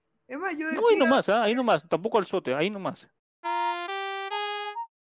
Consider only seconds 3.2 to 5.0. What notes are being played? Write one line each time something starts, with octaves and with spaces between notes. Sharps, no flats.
F4 A#5
G4
G#4 A5
G#5
G#5
G#5
A#5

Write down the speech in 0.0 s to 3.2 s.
Es más, yo decía, No, ahí nomás, ¿ah? ahí nomás. Tampoco al sote, ahí nomás.